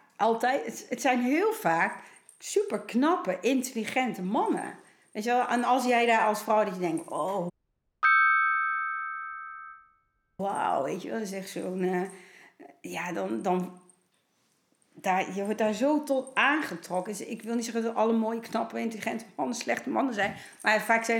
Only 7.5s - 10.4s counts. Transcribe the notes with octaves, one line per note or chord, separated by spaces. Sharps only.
D#6 E6 G6 C#7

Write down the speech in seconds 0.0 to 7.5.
altijd. Het, het zijn heel vaak super knappe, intelligente mannen. Weet je wel? En als jij daar als vrouw dat je denkt... Oh,